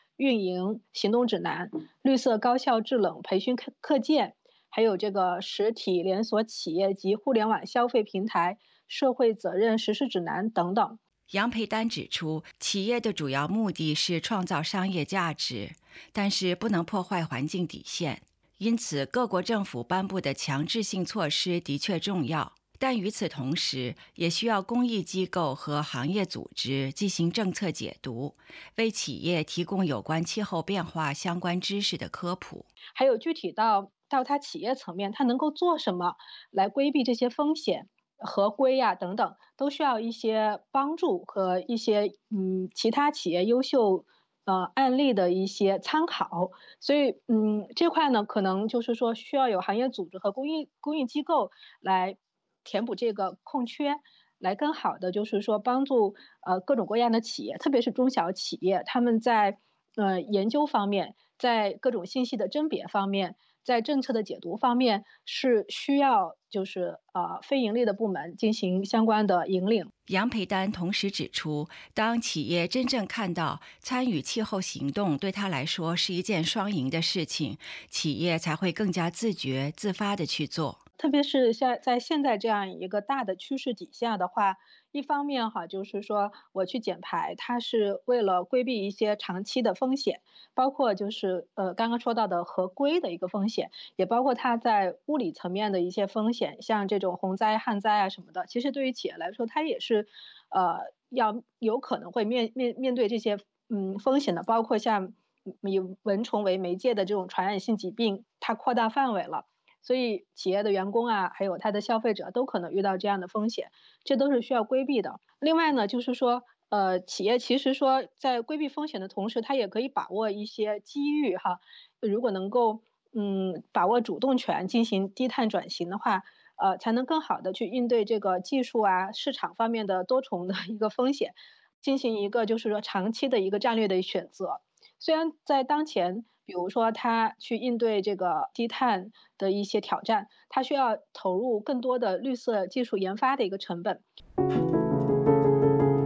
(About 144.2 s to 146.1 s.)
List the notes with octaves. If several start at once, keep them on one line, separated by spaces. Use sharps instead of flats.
C#3 F#4
E3
A3 E4
C#3
C#3 G#4
C#3 A4
C#3 G#4
C#3 A4
C#3 G#4